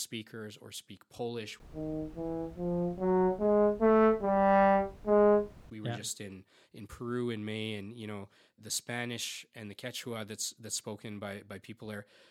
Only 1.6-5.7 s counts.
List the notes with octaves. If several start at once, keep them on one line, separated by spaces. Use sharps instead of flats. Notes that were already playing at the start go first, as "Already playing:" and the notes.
D#3
E3
F3
F#3
G#3
A3
G3
G#3